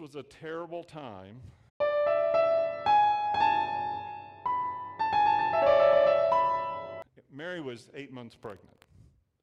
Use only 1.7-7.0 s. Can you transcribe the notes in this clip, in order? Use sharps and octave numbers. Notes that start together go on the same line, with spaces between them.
D5
E5
E5
G#5
G#5
A5
B5
A5
G#5
A5
A5
E5
C#5
D5
E5
D5
E5
B5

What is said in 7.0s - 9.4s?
Mary was eight months pregnant.